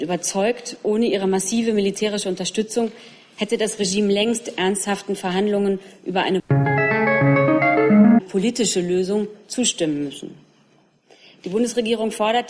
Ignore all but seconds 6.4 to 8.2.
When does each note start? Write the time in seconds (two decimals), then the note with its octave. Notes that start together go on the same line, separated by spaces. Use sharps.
6.50 C#3
6.66 G#4
6.78 E5
6.91 A3
7.07 C#5
7.21 C#3
7.36 C#5
7.48 D#4
7.62 F5
7.77 A4
7.90 G#3
8.04 A#3